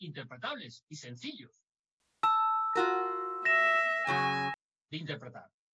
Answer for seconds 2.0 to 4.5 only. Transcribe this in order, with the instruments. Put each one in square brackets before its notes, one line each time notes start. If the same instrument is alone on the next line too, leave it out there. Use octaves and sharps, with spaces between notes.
[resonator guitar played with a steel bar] A5 [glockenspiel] E6
[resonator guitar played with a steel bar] F4 F#4 A#4
[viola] E5 [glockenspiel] A#6 E7
[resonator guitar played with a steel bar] F#2 C#3 F#3 [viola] G#5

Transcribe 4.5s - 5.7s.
de interpretar.